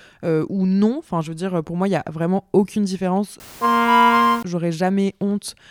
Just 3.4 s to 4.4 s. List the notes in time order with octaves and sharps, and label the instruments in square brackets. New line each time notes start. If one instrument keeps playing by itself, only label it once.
[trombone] A#3 [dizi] C6
[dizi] B5
C6